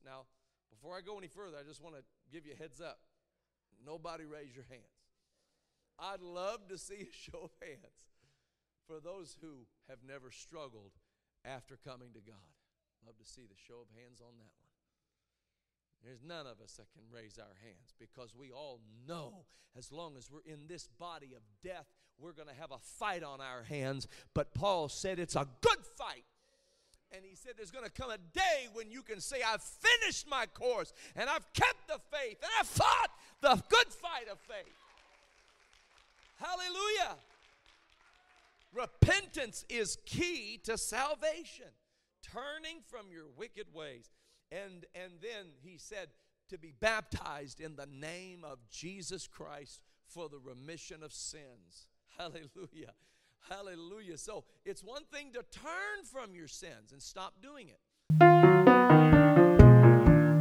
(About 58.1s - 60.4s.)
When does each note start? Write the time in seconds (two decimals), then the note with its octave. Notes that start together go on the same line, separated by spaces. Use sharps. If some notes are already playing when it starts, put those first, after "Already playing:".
Already playing: D#3
58.21 F4
58.43 F#3
58.67 B3
58.90 D#3
59.12 D3 D4
59.36 F3
59.59 B2 G#3
59.83 A#2
60.06 D#3 D4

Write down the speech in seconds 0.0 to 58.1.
Now, before I go any further, I just want to give you a heads up. Nobody raise your hands. I'd love to see a show of hands for those who have never struggled after coming to God. Love to see the show of hands on that one. There's none of us that can raise our hands because we all know as long as we're in this body of death, we're going to have a fight on our hands. But Paul said it's a good fight. And he said there's going to come a day when you can say, I've finished my course and I've kept the faith and I've fought the good fight of faith. Hallelujah. Repentance is key to salvation, turning from your wicked ways. And, and then he said to be baptized in the name of Jesus Christ for the remission of sins. Hallelujah. Hallelujah. So it's one thing to turn from your sins and stop doing it.